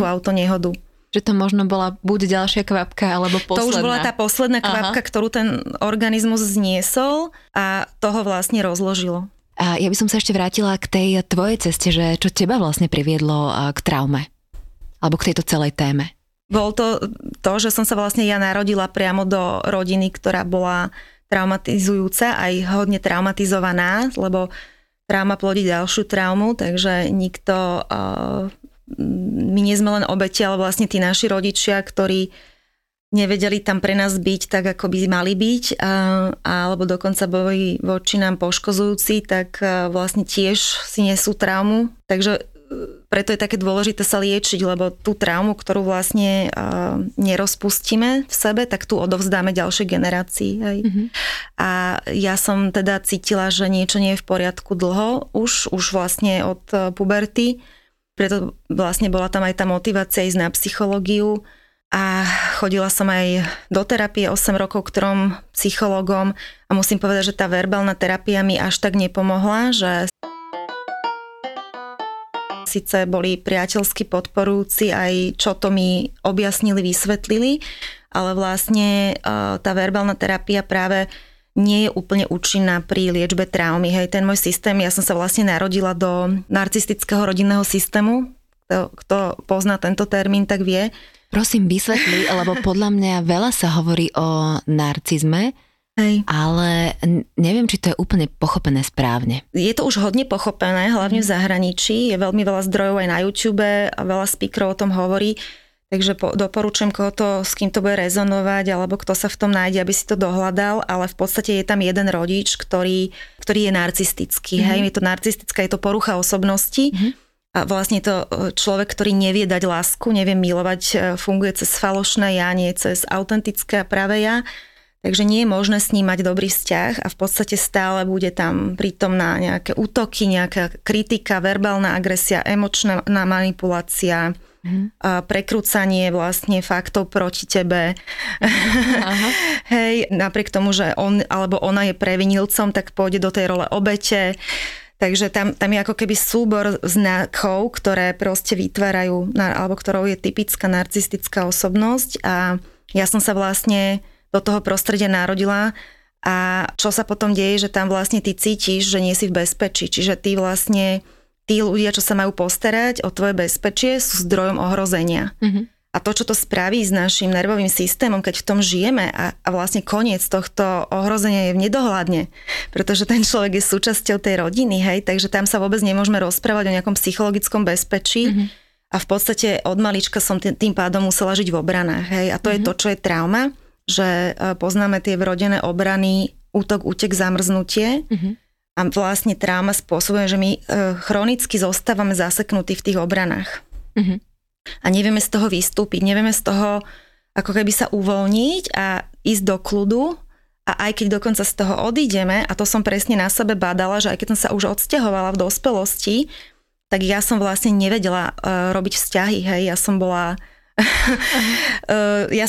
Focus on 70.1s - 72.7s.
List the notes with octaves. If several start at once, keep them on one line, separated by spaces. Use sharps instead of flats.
E4
F3
B4
F#5
A#4
C4
G4
B3
A4
A#4
G3